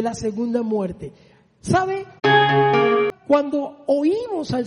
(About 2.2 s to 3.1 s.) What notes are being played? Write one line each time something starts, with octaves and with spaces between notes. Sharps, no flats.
C#3 G#4
C#3
A#3